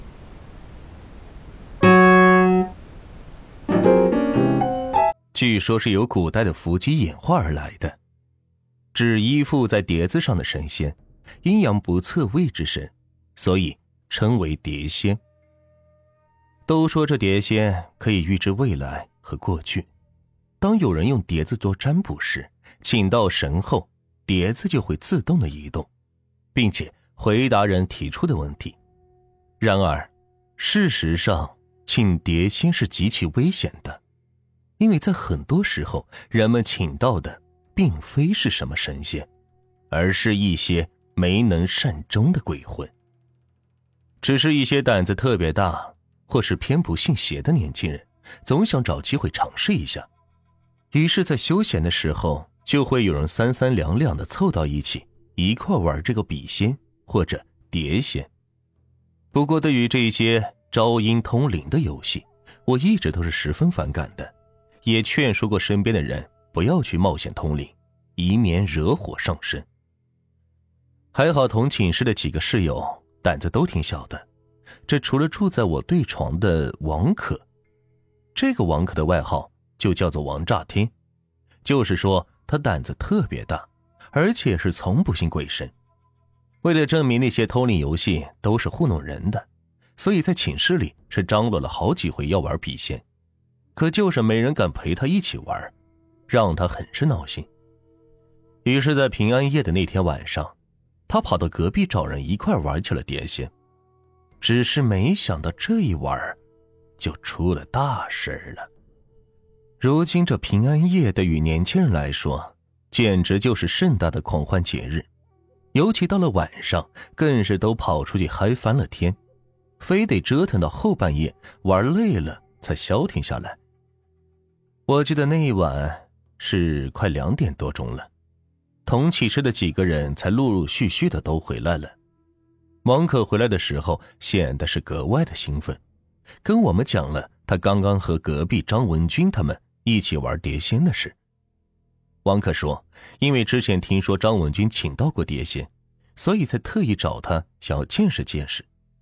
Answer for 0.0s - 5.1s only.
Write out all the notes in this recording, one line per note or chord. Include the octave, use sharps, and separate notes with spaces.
F#3 C#5
A1 F#3 D4
F3 F#3 C4 G#4 A#4 C5
A#3 C#4 D4
C3 E3 G#3 C#4
C4 F#5
E5 G#5 A5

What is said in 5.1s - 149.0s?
据说是由古代的伏击演化而来的，指依附在碟子上的神仙，阴阳不测位之神，所以称为碟仙。都说这碟仙可以预知未来和过去，当有人用碟子做占卜时。请到神后，碟子就会自动的移动，并且回答人提出的问题。然而，事实上，请碟仙是极其危险的，因为在很多时候，人们请到的并非是什么神仙，而是一些没能善终的鬼魂。只是一些胆子特别大，或是偏不信邪的年轻人，总想找机会尝试一下，于是，在休闲的时候。就会有人三三两两的凑到一起，一块玩这个笔仙或者碟仙。不过，对于这些招阴通灵的游戏，我一直都是十分反感的，也劝说过身边的人不要去冒险通灵，以免惹火上身。还好同寝室的几个室友胆子都挺小的，这除了住在我对床的王可，这个王可的外号就叫做王炸天，就是说。他胆子特别大，而且是从不信鬼神。为了证明那些偷灵游戏都是糊弄人的，所以在寝室里是张罗了好几回要玩笔仙，可就是没人敢陪他一起玩，让他很是闹心。于是，在平安夜的那天晚上，他跑到隔壁找人一块玩起了碟仙。只是没想到这一玩，就出了大事了。如今这平安夜对于年轻人来说，简直就是盛大的狂欢节日，尤其到了晚上，更是都跑出去嗨翻了天，非得折腾到后半夜，玩累了才消停下来。我记得那一晚是快两点多钟了，同寝室的几个人才陆陆续续的都回来了。王可回来的时候显得是格外的兴奋，跟我们讲了他刚刚和隔壁张文军他们。一起玩碟仙的事。王可说：“因为之前听说张文军请到过碟仙，所以才特意找他，想要见识见识。